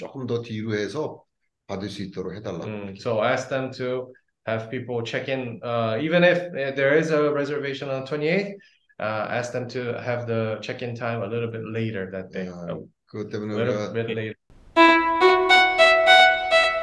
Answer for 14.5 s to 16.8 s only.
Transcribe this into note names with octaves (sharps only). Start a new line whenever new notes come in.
E4
F#4
F#5
E5
F#5
E5